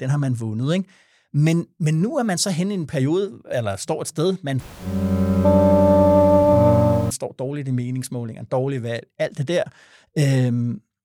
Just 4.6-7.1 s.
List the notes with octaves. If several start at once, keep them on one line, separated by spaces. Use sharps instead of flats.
F#2 G3
D4
F#2 A#2